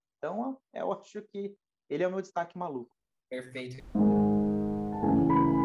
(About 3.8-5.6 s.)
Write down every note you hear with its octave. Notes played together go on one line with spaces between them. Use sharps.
G#2 D#3 G#3
A5
C#3 E3 A3 C#4 G#5
B5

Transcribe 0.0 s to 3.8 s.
Então, eu acho que ele é o meu destaque maluco. Perfeito.